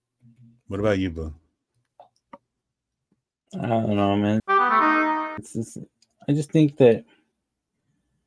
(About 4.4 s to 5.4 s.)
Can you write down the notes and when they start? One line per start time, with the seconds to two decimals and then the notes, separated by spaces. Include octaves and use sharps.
4.49 G4
4.59 B3
4.70 A3
4.81 D#4